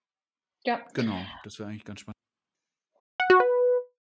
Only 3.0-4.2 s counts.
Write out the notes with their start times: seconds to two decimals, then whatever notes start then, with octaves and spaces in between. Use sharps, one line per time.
3.20 F#5
3.30 F#4
3.40 B4